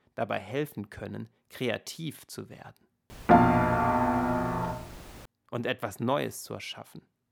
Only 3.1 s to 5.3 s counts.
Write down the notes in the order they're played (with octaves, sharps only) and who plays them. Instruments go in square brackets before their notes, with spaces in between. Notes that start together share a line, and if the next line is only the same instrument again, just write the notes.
[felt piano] A#1 F2 B2 F5